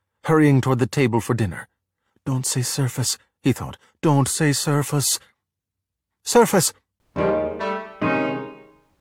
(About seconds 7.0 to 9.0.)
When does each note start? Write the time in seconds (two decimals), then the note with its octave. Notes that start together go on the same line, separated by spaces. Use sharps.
7.16 D#2 D#3 F3 G3 G#3
7.59 G3 A3
8.01 C3 D#3 G#3 C#4 D#4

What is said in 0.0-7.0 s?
hurrying toward the table for dinner. Don't say surface, he thought. Don't say surface. Surface,